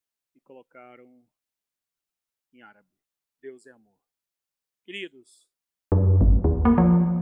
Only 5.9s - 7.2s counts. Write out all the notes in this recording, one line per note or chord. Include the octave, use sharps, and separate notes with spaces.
F#2
G#1
D#2
A#3
F3